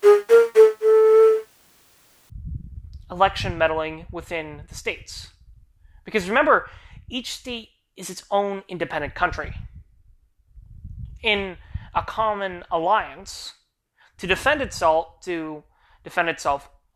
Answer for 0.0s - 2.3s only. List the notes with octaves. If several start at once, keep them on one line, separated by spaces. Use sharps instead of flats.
G#4
A#4
A4
A4